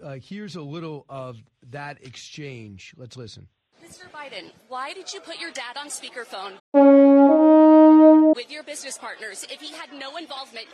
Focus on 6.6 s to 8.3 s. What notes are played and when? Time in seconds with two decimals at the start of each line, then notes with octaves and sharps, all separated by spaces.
6.75 C#4
7.29 D#4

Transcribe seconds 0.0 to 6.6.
uh, here's a little of that exchange. Let's listen. Mr. Biden, why did you put your dad on speakerphone